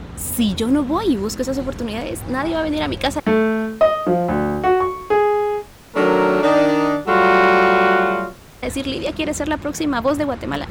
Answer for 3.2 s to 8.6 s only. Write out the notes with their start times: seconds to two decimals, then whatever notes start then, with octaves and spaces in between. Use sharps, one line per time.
3.26 A3
3.81 D#5
4.06 F3
4.28 D2
4.64 F#4
4.80 C#6
5.10 G#4
5.95 D#3 F#3 A3 D4 A#4
6.42 D#3 D4 D#4
7.08 F#3 G3 A3 F4 F#4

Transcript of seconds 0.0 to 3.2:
si yo no voy y busco esas oportunidades, nadie va a venir a mi casa